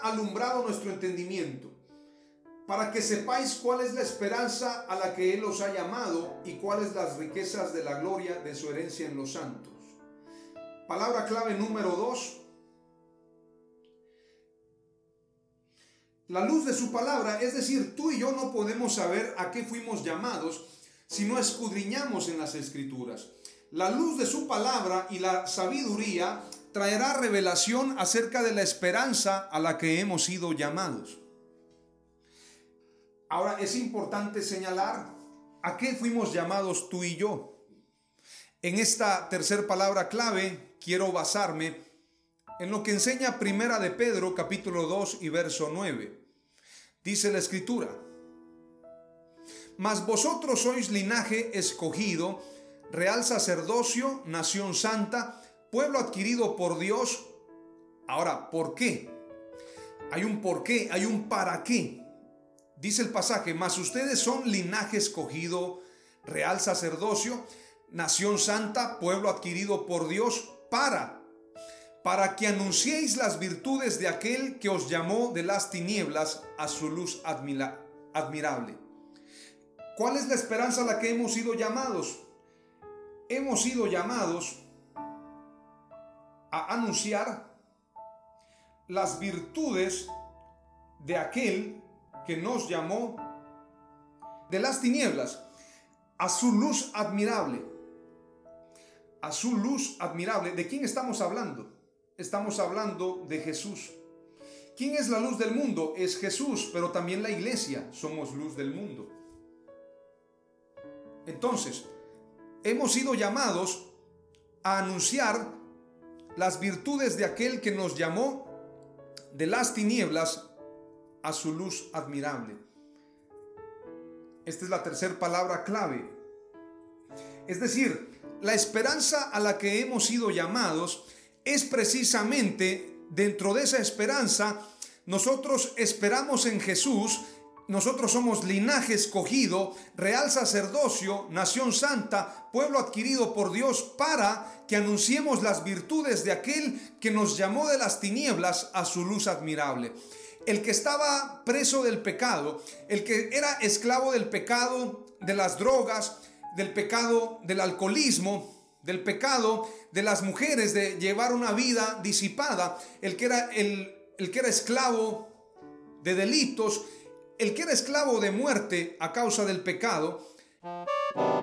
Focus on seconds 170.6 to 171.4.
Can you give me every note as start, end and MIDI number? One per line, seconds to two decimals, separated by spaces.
170.64 170.83 53
170.87 171.10 73
170.87 171.10 74
171.16 171.39 48
171.16 171.39 51
171.16 171.39 54
171.16 171.39 59
171.16 171.39 62